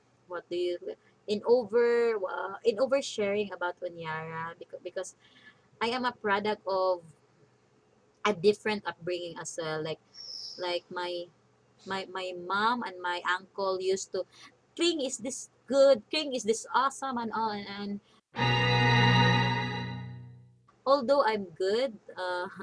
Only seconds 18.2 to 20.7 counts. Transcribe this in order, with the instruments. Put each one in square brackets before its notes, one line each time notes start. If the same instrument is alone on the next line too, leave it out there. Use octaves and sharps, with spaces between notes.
[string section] B1 F#2 B3 G#4 A#5 B6